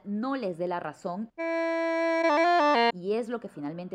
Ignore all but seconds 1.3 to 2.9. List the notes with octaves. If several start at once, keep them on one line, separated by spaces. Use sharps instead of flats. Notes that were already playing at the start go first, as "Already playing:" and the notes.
E4
E4
D4
E4
F4
D4
A#3